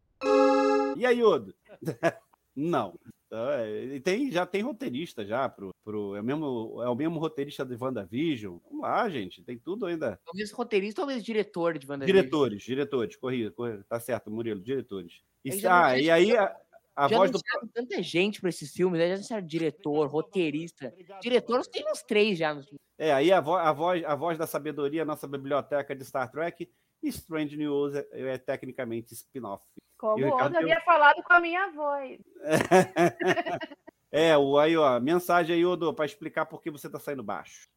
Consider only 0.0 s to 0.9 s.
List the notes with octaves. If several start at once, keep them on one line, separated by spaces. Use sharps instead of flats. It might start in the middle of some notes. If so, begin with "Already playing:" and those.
C#4 G#4 C5 E6